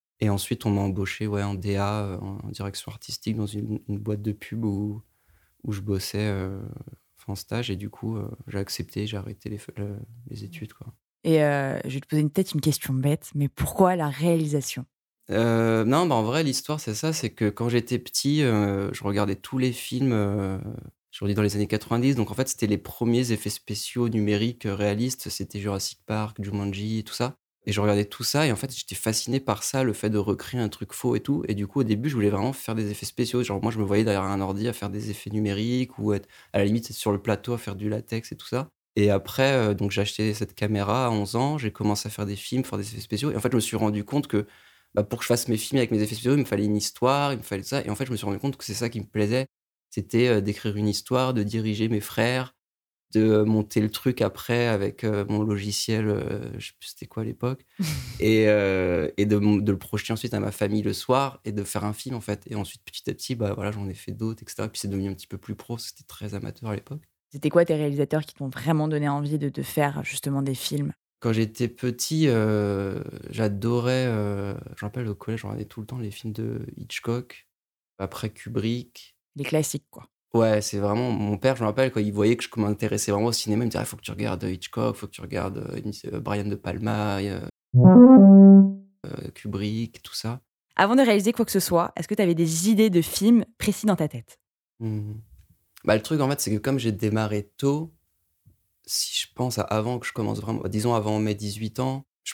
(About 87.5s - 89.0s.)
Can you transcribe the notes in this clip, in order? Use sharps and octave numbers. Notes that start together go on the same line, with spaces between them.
B2
F#3
B3
C4
G3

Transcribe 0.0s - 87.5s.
Et ensuite, on m'a embauché ouais, en DA, en direction artistique, dans une, boîte de pub où, où je bossais en stage. Et du coup, j'ai accepté, j'ai arrêté les, les études. Quoi. Et euh, je vais te poser peut-être une question bête, mais pourquoi la réalisation? Euh, Non, bah en vrai, l'histoire, c'est ça c'est que quand j'étais petit, euh, je regardais tous les films, je dis dans les années 90, donc en fait, c'était les premiers effets spéciaux numériques réalistes, c'était Jurassic Park, Jumanji et tout ça. Et je regardais tout ça, et en fait, j'étais fasciné par ça, le fait de recréer un truc faux et tout. Et du coup, au début, je voulais vraiment faire des effets spéciaux. Genre, moi, je me voyais derrière un ordi à faire des effets numériques, ou être à la limite sur le plateau à faire du latex et tout ça. Et après, euh, donc j'ai acheté cette caméra à 11 ans, j'ai commencé à faire des films, faire des effets spéciaux. Et en fait, je me suis rendu compte que bah, pour que je fasse mes films avec mes effets spéciaux, il me fallait une histoire, il me fallait ça. Et en fait, je me suis rendu compte que c'est ça qui me plaisait. C'était euh, d'écrire une histoire, de diriger mes frères, de monter le truc après avec euh, mon logiciel, euh, je sais plus c'était quoi à l'époque, et, euh, et de, m- de le projeter ensuite à ma famille le soir et de faire un film en fait. Et ensuite petit à petit, bah voilà, j'en ai fait d'autres, etc. Et puis c'est devenu un petit peu plus pro, c'était très amateur à l'époque. C'était quoi tes réalisateurs qui t'ont vraiment donné envie de, de faire justement des films? Quand j'étais petit, euh, j'adorais, euh, je me rappelle au collège, je regardais tout le temps les films de Hitchcock, après Kubrick. Les classiques, quoi. Ouais, c'est vraiment mon père, je me rappelle, quand il voyait que je m'intéressais vraiment au cinéma, il me disait, il faut que tu regardes Hitchcock, faut que tu regardes euh, euh, Brian De Palma,